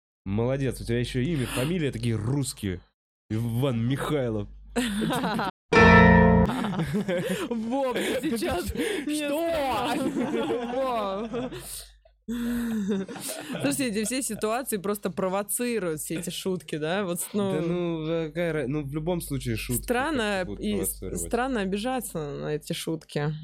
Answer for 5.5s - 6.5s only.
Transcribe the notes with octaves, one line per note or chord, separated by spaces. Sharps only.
A#1 F2 A3 A#4